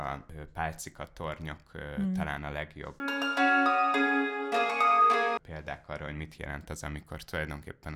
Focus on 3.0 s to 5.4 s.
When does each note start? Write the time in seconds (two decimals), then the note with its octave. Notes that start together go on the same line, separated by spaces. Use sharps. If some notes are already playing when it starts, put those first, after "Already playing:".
Already playing: C#4
3.08 F6
3.22 F6
3.37 C#4 F#4
3.66 D#6
3.94 C#4 G#4
4.52 A#3 D#4 G#4
4.70 C#6
4.80 D#6
5.10 A#3 F4 G#4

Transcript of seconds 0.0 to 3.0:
a pálcika tornyok mm. talán a legjobb